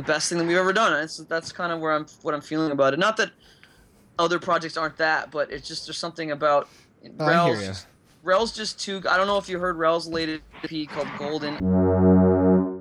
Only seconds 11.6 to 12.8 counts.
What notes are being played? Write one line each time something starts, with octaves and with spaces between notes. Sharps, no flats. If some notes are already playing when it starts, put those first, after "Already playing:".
Already playing: F#2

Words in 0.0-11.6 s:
best thing that we've ever done. And it's, that's kind of where I'm what I'm feeling about it. Not that other projects aren't that, but it's just there's something about Rel's. Rel's just too. I don't know if you heard Rel's latest EP called Golden.